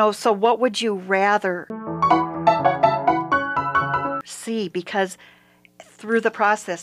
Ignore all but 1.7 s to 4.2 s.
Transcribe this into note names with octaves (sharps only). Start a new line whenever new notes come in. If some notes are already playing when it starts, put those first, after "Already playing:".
Already playing: A3
E2
C#6
E3 F#5 B5
E2
E5 A5
C#3
C#5 F#5
C#3 E5 A5
E3 F#5 B5
C#4 C#6 F#6
C#3 B5 E6
C#6 F#6
C#3
B5 E6
C#4